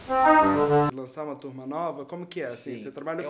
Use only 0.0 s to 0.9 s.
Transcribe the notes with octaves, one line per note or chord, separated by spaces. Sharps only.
C4
D#4
G2
D3
D3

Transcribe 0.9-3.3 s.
lançar uma turma nova, como que é? Assim, você trabalha eu...